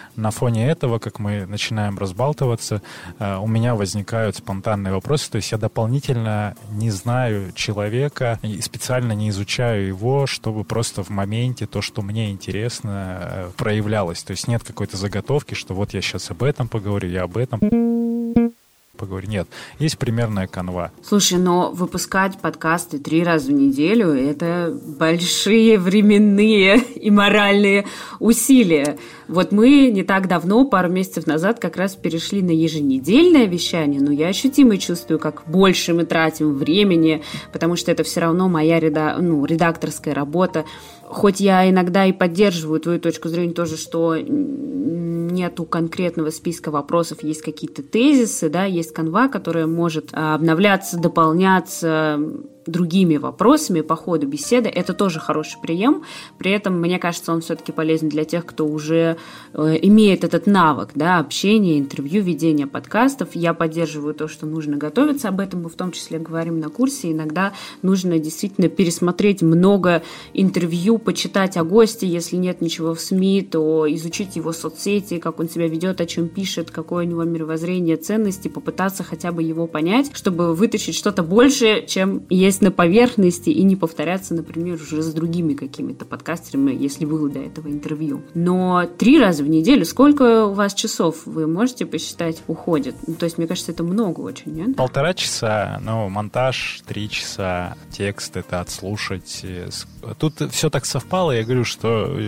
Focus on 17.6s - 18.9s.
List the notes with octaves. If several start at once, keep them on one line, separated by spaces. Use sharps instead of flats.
G#3
A#3
A#3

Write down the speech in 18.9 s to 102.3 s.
поговорю. Нет, есть примерная канва. Слушай, но выпускать подкасты три раза в неделю– это большие временные и моральные усилия. Вот мы не так давно, пару месяцев назад, как раз перешли на еженедельное вещание, но я ощутимо чувствую, как больше мы тратим времени, потому что это все равно моя реда... ну, редакторская работа. Хоть я иногда и поддерживаю твою точку зрения тоже, что нету конкретного списка вопросов, есть какие-то тезисы, да, есть канва, которая может а, обновляться, дополняться, другими вопросами по ходу беседы, это тоже хороший прием. При этом, мне кажется, он все-таки полезен для тех, кто уже э, имеет этот навык да, общения, интервью, ведения подкастов. Я поддерживаю то, что нужно готовиться. Об этом мы в том числе говорим на курсе. Иногда нужно действительно пересмотреть много интервью, почитать о госте. Если нет ничего в СМИ, то изучить его соцсети, как он себя ведет, о чем пишет, какое у него мировоззрение, ценности, попытаться хотя бы его понять, чтобы вытащить что-то больше, чем есть остались на поверхности и не повторяться, например, уже с другими какими-то подкастерами, если было до этого интервью. Но три раза в неделю, сколько у вас часов вы можете посчитать уходит? Ну, то есть, мне кажется, это много очень, нет? Полтора часа, ну, монтаж три часа, текст это отслушать. Тут все так совпало, я говорю, что